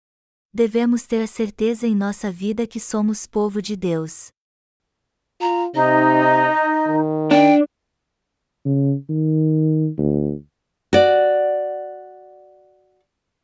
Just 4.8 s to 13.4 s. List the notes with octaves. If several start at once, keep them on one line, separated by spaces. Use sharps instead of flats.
F4 A#5
C3 D#4 D#5
D#3
D4 G5
C#3
D#3
D2
F#4 D5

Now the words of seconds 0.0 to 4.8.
Devemos ter a certeza em nossa vida que somos povo de Deus.